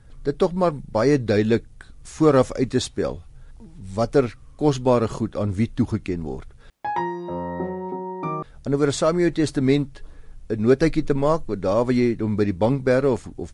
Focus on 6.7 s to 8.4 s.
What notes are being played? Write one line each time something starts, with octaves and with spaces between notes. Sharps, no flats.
G#5
F3 A#5
F2
F#3
F#3
D#3 D6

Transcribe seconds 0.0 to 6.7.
dit tog maar baie duidelik vooraf uit te spel watter kosbare goed aan wie toegeken word.